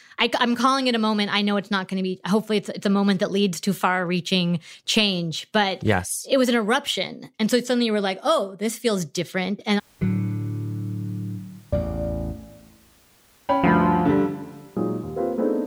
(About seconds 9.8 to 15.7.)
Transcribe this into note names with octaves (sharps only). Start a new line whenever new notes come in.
A2 D3 F#3
A1 E2 D5
C#4 G5 B5
D2 G2 F3 B5
D3 G3
A#2 F#3 G#3 D#4 D#6
D#2
A#3 C4 F4 G4 B4
A3 B3 C4 D4 D#4 G#4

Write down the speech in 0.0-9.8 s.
I, am calling it a moment. I know it's not going to be. Hopefully, it's it's a moment that leads to far-reaching change. But Yes. it was an eruption, and so suddenly you were like, "Oh, this feels different," and